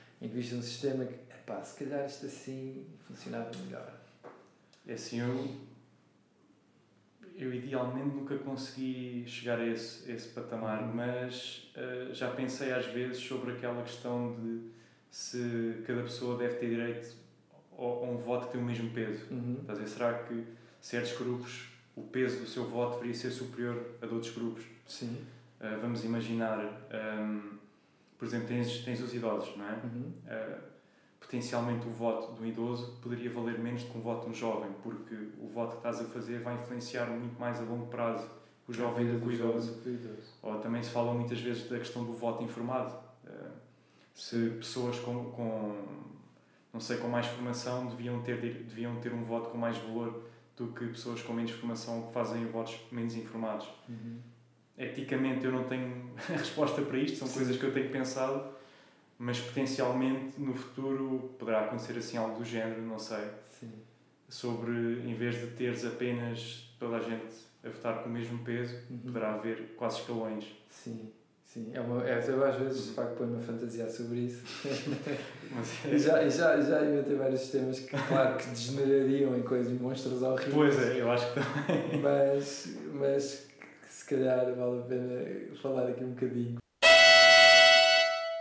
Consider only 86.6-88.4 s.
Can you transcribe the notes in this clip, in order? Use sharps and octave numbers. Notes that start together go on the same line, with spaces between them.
E5 F#5